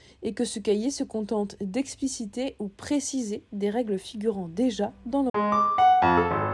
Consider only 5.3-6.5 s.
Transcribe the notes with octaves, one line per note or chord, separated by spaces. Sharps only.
G#3
D6
F#5
F2
A4
G#1